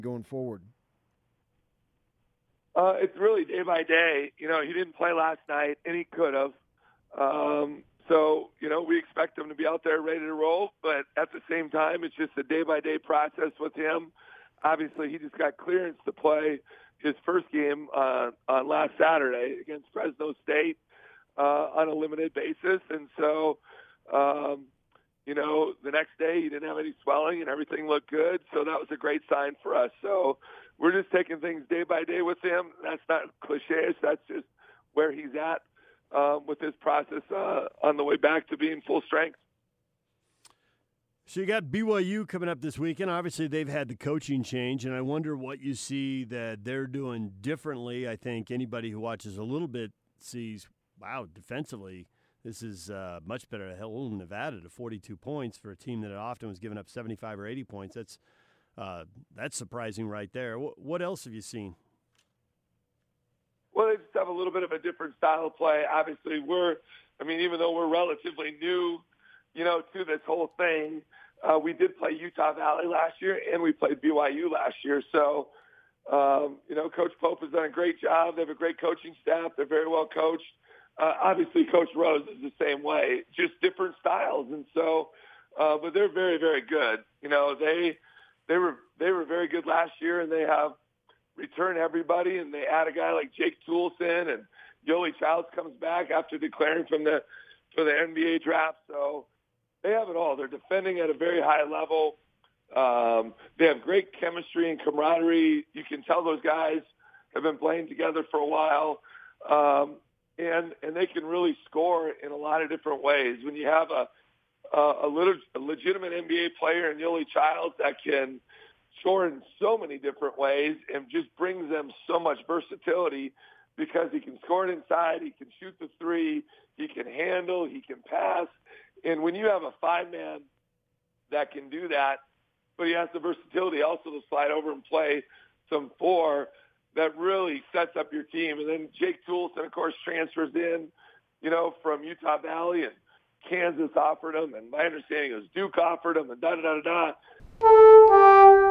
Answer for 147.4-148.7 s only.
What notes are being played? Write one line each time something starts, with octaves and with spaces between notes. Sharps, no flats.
A4
G4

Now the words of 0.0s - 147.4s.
going forward? Uh, it's really day by day. You know, he didn't play last night, and he could have. Um, so, you know, we expect him to be out there ready to roll, but at the same time, it's just a day by day process with him. Obviously, he just got clearance to play his first game uh, on last Saturday against Fresno State uh, on a limited basis, and so. Um, you know, the next day he didn't have any swelling and everything looked good. So that was a great sign for us. So we're just taking things day by day with him. That's not cliches. That's just where he's at um, with his process uh, on the way back to being full strength. So you got BYU coming up this weekend. Obviously, they've had the coaching change, and I wonder what you see that they're doing differently. I think anybody who watches a little bit sees, wow, defensively, this is uh, much better to Hill Nevada to 42 points for a team that often was giving up 75 or 80 points. That's uh, that's surprising right there. What else have you seen? Well, they just have a little bit of a different style of play. Obviously, we're, I mean, even though we're relatively new, you know, to this whole thing, uh, we did play Utah Valley last year and we played BYU last year. So, um, you know, Coach Pope has done a great job. They have a great coaching staff. They're very well coached. Uh, obviously, Coach Rose is the same way, just different styles. And so, uh, but they're very, very good. You know, they they were they were very good last year, and they have returned everybody, and they add a guy like Jake Toolson, and Yoeli Childs comes back after declaring from the for the NBA draft. So they have it all. They're defending at a very high level. Um, they have great chemistry and camaraderie. You can tell those guys have been playing together for a while. Um, and and they can really score in a lot of different ways. When you have a a, a, little, a legitimate NBA player in Yoeli Childs that can score in so many different ways and just brings them so much versatility because he can score it inside, he can shoot the three, he can handle, he can pass, and when you have a five man that can do that, but he has the versatility also to slide over and play some four that really sets up your team. And then Jake Toolson, of course, transfers in, you know, from Utah Valley and Kansas offered him, and my understanding was Duke offered him, and da da da da da.